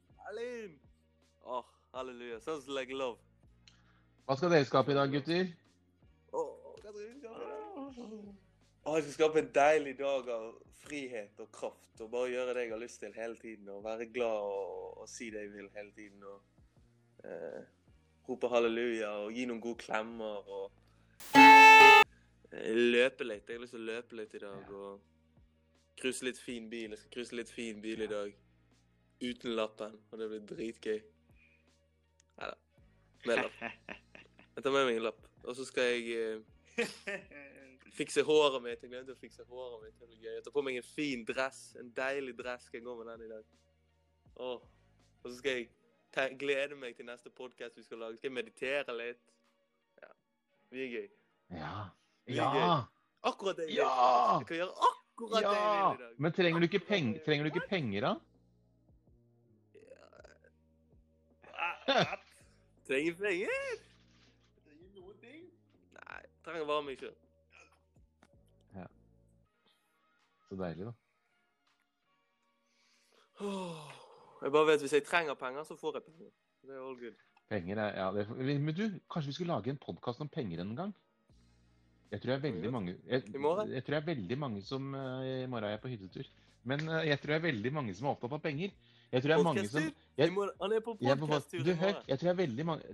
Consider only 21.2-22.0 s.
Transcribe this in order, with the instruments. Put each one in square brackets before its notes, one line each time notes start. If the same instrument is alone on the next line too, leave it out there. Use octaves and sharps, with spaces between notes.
[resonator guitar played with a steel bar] C#4 [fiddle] A4
[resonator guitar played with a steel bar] G#4